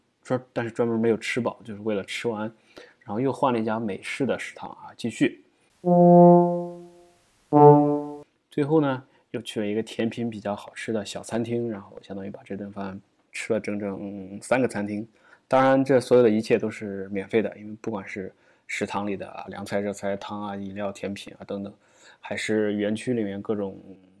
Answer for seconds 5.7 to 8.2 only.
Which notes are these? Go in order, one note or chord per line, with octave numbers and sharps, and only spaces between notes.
F3
D3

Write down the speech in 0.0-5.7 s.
专但是专门没有吃饱，就是为了吃完，然后又换了一家美式的食堂啊，继续，